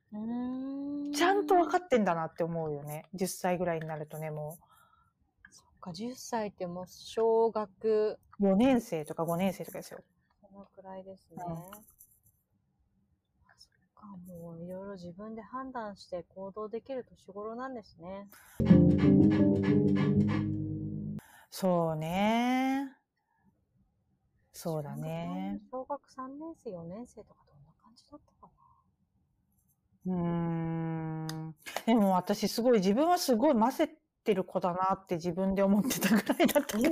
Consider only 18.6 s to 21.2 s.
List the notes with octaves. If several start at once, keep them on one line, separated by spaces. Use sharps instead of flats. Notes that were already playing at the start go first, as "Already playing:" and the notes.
Already playing: F1
F2 D3
G2
D3 G3 C4
G#2
G3 D4
G2
D3 G#3
G2
D3 G#3
G#1
D#3